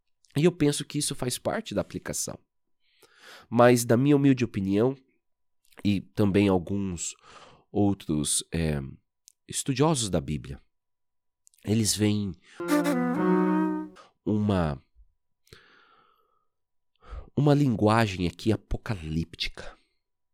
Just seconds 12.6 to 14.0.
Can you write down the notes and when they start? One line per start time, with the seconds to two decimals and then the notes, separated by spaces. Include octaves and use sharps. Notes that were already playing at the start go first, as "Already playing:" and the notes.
Already playing: F3
12.69 D4
12.84 D4
12.93 B3
13.15 F#3 D#4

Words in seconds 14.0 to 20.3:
uma uma linguagem aqui apocalíptica,